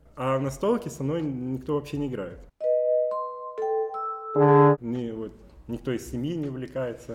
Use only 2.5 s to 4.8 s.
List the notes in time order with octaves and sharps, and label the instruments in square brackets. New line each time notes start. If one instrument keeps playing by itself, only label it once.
[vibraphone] B4 D#5
C6
A4 G5
E6
[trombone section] D3 G#4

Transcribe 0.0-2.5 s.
А в настолке со мной никто вообще не играет.